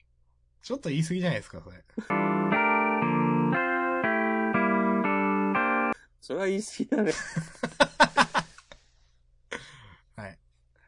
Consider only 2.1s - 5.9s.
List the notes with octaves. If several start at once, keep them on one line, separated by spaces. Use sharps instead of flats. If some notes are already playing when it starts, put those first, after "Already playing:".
Already playing: E3 G3 D4 F4 A4
A3 D4 G4 A#4
D3 F3 A#3
C4 F4 C5
A3 E4 G4
G3 A#3 E4
G3 D4 A4
A#3 D4 G4 C5